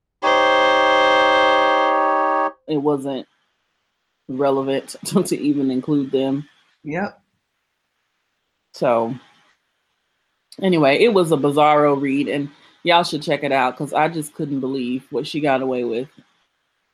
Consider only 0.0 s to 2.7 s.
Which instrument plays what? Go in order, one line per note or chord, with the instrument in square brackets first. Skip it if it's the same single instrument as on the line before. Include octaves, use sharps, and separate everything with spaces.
[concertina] D#4 G4 C#5 [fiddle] C5